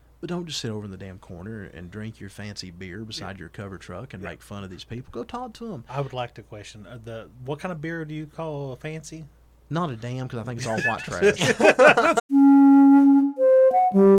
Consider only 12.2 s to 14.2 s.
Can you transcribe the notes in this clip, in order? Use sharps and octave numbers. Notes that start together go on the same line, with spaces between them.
C#4
C5
F#5
G3